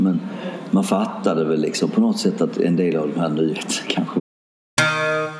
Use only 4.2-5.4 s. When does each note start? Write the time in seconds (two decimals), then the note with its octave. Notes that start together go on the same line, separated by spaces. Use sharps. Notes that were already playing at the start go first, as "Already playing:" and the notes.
4.78 D#3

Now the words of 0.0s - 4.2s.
Men man fattade väl liksom på något sätt att en del av de här nyheterna kanske